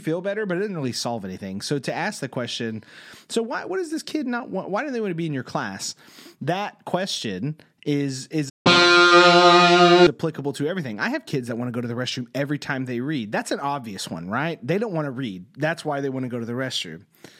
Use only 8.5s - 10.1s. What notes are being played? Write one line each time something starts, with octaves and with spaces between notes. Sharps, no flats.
F3